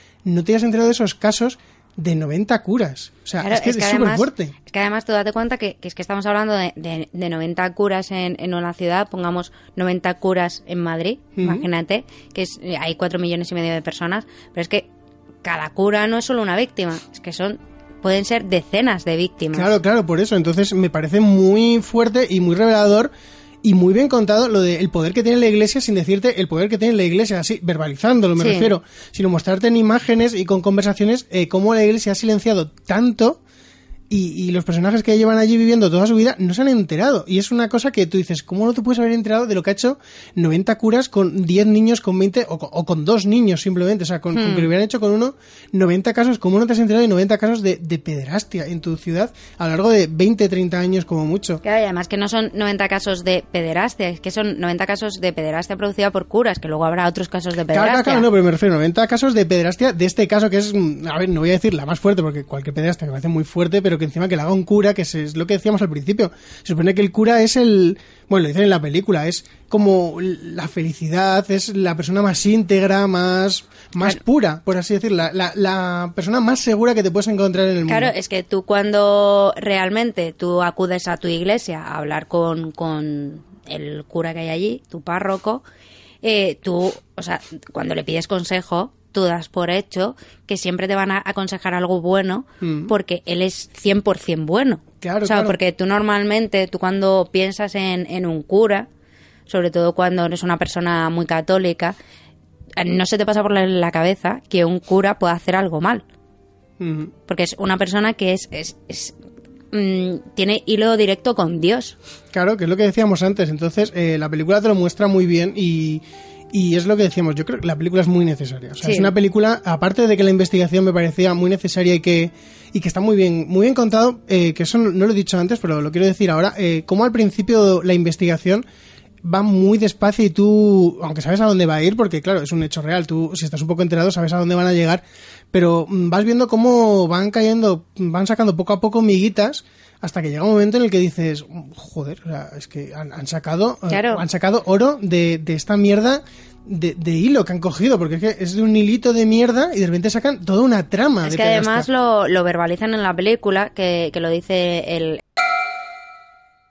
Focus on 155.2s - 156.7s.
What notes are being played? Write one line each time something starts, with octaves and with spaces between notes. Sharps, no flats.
F5 F#5 E6 F6 D7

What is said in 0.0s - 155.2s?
no te hayas enterado de esos casos de 90 curas. O sea, Claro, es que es súper fuerte. Es que además tú date cuenta que, que es que estamos hablando de, de- de 90 curas en, en una ciudad, pongamos 90 curas en Madrid, imagínate, que es, eh, hay 4 millones y medio de personas, pero es que cada cura no es solo una víctima, es que son pueden ser decenas de víctimas. Claro, claro, por eso. Entonces me parece muy fuerte y muy revelador y muy bien contado lo del poder que tiene la iglesia sin decirte el poder que tiene la iglesia, así, verbalizándolo me Sí. refiero, sino mostrarte en imágenes y con conversaciones eh, cómo la iglesia ha silenciado tanto y, y los personajes que llevan allí viviendo toda su vida no se han enterado. Y es una cosa que tú dices, ¿cómo no te puedes haber enterado de lo que ha hecho 90 curas con 10 niños, con 20 o, con- o con dos niños simplemente? O sea, con, con Hmm. que lo hubieran hecho con uno, 90 casos, ¿cómo no te has enterado de 90 casos de, de pederastia en tu ciudad a lo largo de 20, 30 años como mucho? Claro, y además que no son 90 casos de pederastia, es que son 90 casos de pederastia producida por curas, que luego habrá otros casos de Claro, claro, pederastia. claro, no, pero me refiero a 90 casos de pederastia de este caso que es, a ver, no voy a decir la más fuerte porque cualquier pederastia me parece muy fuerte, pero que encima que la haga un cura, que es, lo que decíamos al principio. Se supone que el cura es el, bueno, lo dicen en la película, es como la felicidad, es la persona más íntegra, más, más pura, por así decirlo, la, la, la persona más segura que te puedes encontrar en el mundo. Claro, es que tú cuando realmente tú acudes a tu iglesia a hablar con, con el cura que hay allí, tu párroco, eh, tú, o sea, cuando le pides consejo, tú das por hecho que siempre te van a aconsejar algo bueno Mm. porque él es 100% bueno. Claro, o sea, claro. porque tú normalmente, tú cuando piensas en, en un cura, sobre todo cuando eres una persona muy católica, eh, no se te pasa por la, cabeza que un cura pueda hacer algo mal Ujú. porque es una persona que es, es, es, mm, tiene hilo directo con Dios. Claro, que es lo que decíamos antes. Entonces, eh, la película te lo muestra muy bien y, y es lo que decíamos. Yo creo que la película es muy necesaria. O sea, Sí. es una película, aparte de que la investigación me parecía muy necesaria y que, y que está muy bien, muy bien contado, eh, que eso no, no lo he dicho antes, pero lo quiero decir ahora, eh, como al principio la investigación va muy despacio y tú, aunque sabes a dónde va a ir, porque claro, es un hecho real, tú si estás un poco enterado sabes a dónde van a llegar, pero mm, vas viendo cómo van cayendo, van sacando poco a poco miguitas hasta que llega un momento en el que dices, joder, o sea, es que han, han sacado eh, Claro. han sacado oro de, de esta mierda de, de hilo que han cogido, porque es que es de un hilito de mierda y de repente sacan toda una trama. es de que además lo, lo verbalizan en la película, que, que lo dice el,